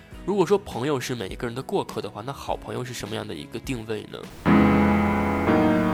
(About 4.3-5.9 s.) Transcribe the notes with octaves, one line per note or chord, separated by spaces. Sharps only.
F2 C#3 E3 G#3 B3
A2 F#3 A#3 D#4